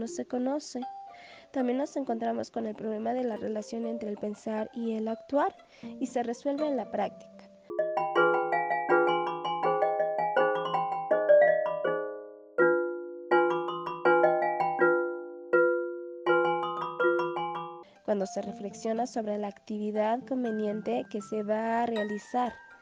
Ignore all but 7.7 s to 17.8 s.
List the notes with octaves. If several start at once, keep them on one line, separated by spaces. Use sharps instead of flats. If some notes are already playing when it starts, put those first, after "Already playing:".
Already playing: F4 G#4
D#5
G5 B5
D4 F4 G#4 B4 G#5 C6
G5 B5
F5 G#5
F5 G#5
D4 F4 G#4 B4 G5 B5
G#5 C6
B5 D6
G#5 C6
D#4 G#4 C5 G5 B5
D#5 G5
D#5 G5
F5 G#5
D#4 G#4 C5 G5 B5
B5 D6
C6
G5 B5
G5 B5
D#4 G#4 C5 D#5
D5
F5
D#5
B5 D6
D#4 G#4 C5
D4 F4 B4
D4 F4 B4 G#5 C6
B5 D6
C6 D#6
B5 D6
D4 F4 B4 G#5 C6
D#5 G5
F5 G#5
G5 B5
D4 F4 B4
F4 B4
F4 B4 G#5 C6
G#5 C6
C6 D#6
D#6
B5 D6
F4 B4 B5 D6
B5 D6
G#5 C6
B5 D6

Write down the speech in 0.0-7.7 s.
no se conoce. También nos encontramos con el problema de la relación entre el pensar y el actuar y se resuelve en la práctica,